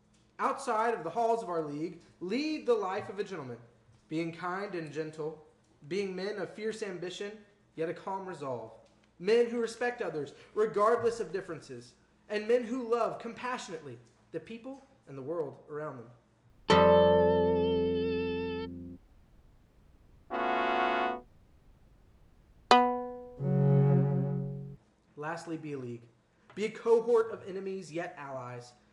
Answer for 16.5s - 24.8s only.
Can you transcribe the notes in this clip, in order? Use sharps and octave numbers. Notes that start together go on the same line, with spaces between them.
F2 G3 C4 A4
A3 B3 C#4 F4 F#4
B3
C#3 F#3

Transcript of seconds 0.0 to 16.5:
Outside of the halls of our league, lead the life of a gentleman, being kind and gentle, being men of fierce ambition, yet a calm resolve, men who respect others, regardless of differences, and men who love compassionately the people and the world around them.